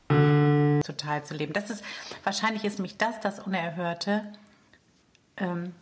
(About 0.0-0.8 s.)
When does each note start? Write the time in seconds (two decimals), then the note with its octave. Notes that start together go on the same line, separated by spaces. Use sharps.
0.10 D3